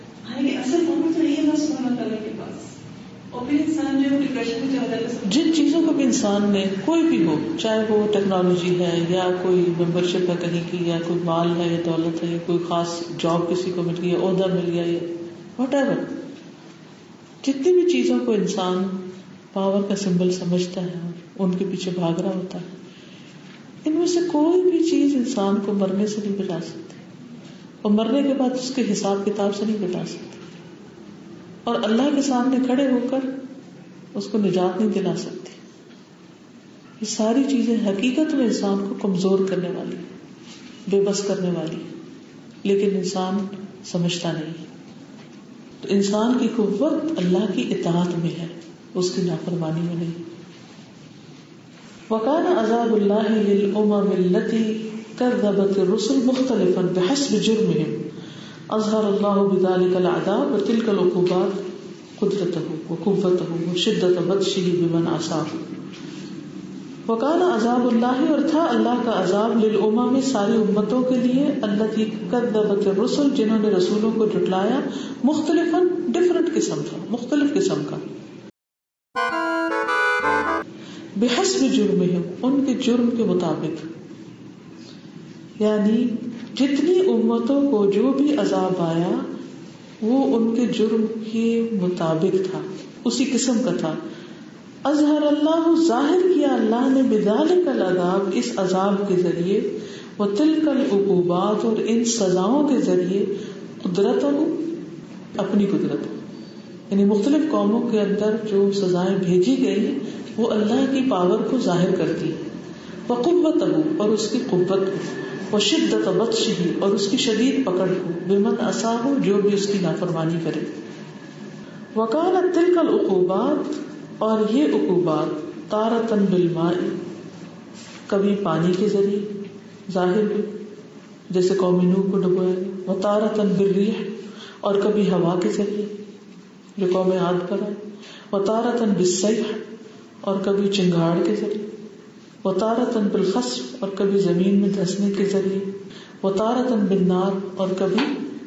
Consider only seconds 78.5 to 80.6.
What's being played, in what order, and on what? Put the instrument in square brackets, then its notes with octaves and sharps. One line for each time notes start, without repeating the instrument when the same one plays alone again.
[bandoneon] A#3 B4 G5 C6 F#6
E4 F6
A4 B4 C#5
G#4 B4 D6 E6 F#6
D#2 D4 A4 B4 C5
E4 G4 G#4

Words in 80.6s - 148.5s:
بحسب جرم ان کے جرم کے مطابق۔ یعنی جتنی امتوں کو جو بھی عذاب آیا وہ ان کے جرم کے مطابق تھا، اسی قسم کا تھا۔ اظہر اللہ ظاہر کیا، اللہ نے بدال کل عذاب اس عذاب کے ذریعے وہ تل کل عقوبات اور ان سزاؤں کے ذریعے قدرت اپنی قدرت یعنی مختلف قوموں کے اندر جو سزائیں بھیجی گئی ہیں، وہ اللہ کی پاور کو ظاہر کرتی ہے وہ قوت ابو اور اس کی قوت کو۔ وہ شدت بدشہی اور اس کی شدید پکڑ کو بمن اصا ہو جو بھی اس کی نافرمانی کرے۔ وکال تل کل عقوبات اور یہ عقوبات تارتن بالماء، کبھی پانی کے ذریعے، ظاہر ہوئی جیسے قومی نو کو ڈبویا گیا۔ وہ تارتن بالریح، اور کبھی ہوا کے ذریعے، جو قوم عاد پر آئے۔ وہ تارتن بالسیح، اور کبھی چنگاڑ کے ذریعے۔ وہ تارتن بالخصف اور کبھی زمین میں دھسنے کے ذریعے وہ تارتن بالنار اور کبھی